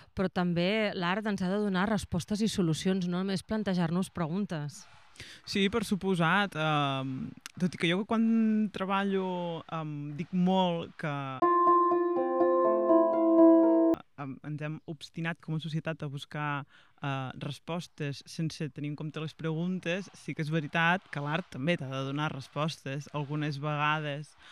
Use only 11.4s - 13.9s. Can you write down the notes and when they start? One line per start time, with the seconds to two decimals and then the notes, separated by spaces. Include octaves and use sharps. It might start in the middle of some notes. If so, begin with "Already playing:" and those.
11.42 F4
11.67 F4
11.91 F4
12.16 C4
12.40 F4
12.64 A3
12.89 E4
13.13 F5
13.38 E4
13.63 A#4